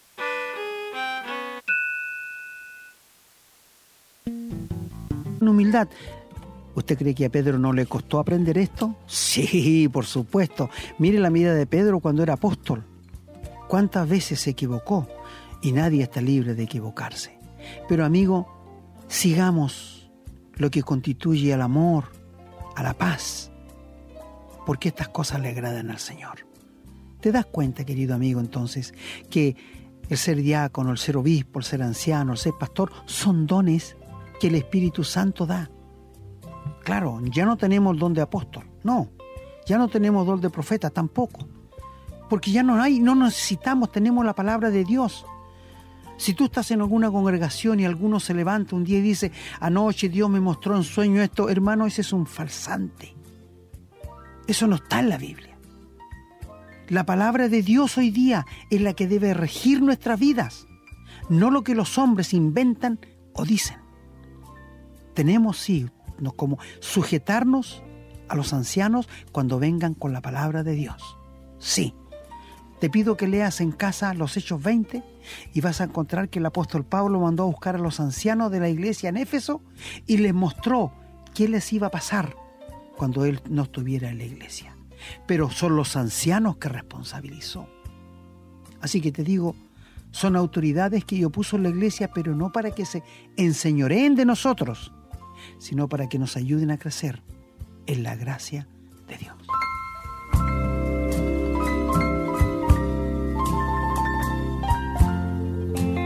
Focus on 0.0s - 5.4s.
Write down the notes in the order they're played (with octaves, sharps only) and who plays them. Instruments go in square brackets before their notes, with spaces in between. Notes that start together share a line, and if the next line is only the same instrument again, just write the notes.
[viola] D4 B4
G#4
C4 G5
B3 C#4
[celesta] F#6 D#7 E7
[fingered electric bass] A#3
F#1 F#2 A2 E3
F#2 A2 E3 F#3
A1
F#2 A#2 D3 D4
A2 D3 G3 G#3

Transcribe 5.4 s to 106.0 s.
en humildad. ¿Usted cree que a Pedro no le costó aprender esto? Sí, por supuesto. Mire la vida de Pedro cuando era apóstol. ¿Cuántas veces se equivocó? Y nadie está libre de equivocarse. Pero amigo, sigamos lo que constituye al amor, a la paz, porque estas cosas le agradan al Señor. ¿Te das cuenta, querido amigo, entonces, que el ser diácono, el ser obispo, el ser anciano, el ser pastor, son dones que el Espíritu Santo da? Claro, ya no tenemos don de apóstol, no. Ya no tenemos don de profeta tampoco. Porque ya no hay, no necesitamos, tenemos la palabra de Dios. Si tú estás en alguna congregación y alguno se levanta un día y dice, anoche Dios me mostró en sueño esto, hermano, ese es un falsante. Eso no está en la Biblia. La palabra de Dios hoy día es la que debe regir nuestras vidas, no lo que los hombres inventan o dicen. Tenemos, sí, como sujetarnos a los ancianos cuando vengan con la palabra de Dios. Sí. Te pido que leas en casa los Hechos 20 y vas a encontrar que el apóstol Pablo mandó a buscar a los ancianos de la iglesia en Éfeso y les mostró qué les iba a pasar cuando él no estuviera en la iglesia. Pero son los ancianos que responsabilizó. Así que te digo, son autoridades que yo puso en la iglesia, pero no para que se enseñoreen de nosotros, sino para que nos ayuden a crecer en la gracia de Dios.